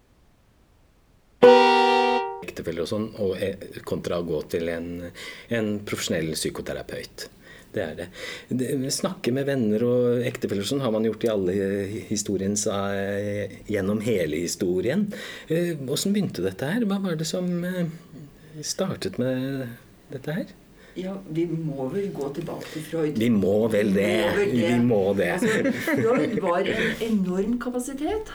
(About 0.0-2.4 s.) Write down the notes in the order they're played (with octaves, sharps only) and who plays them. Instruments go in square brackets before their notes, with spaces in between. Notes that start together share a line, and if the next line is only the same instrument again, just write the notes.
[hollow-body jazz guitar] B3 B4 [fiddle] G4 A#4